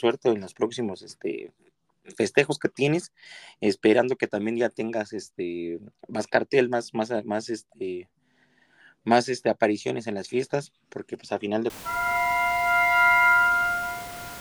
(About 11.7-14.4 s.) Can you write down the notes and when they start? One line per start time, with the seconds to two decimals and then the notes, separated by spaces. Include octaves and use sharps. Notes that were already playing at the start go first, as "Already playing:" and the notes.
11.86 F5 B5